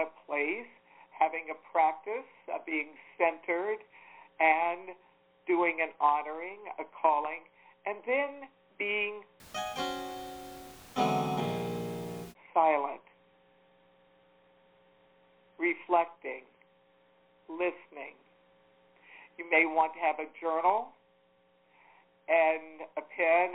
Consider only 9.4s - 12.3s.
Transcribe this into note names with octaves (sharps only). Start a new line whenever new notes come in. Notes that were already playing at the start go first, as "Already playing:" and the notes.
D#5 F#5 G#5
C#4 F#4 C5 G5
D3 E3 F#3 G#3 B3 C4
A#1 D#2 A#2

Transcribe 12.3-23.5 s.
silent, reflecting, listening. You may want to have a journal and a pen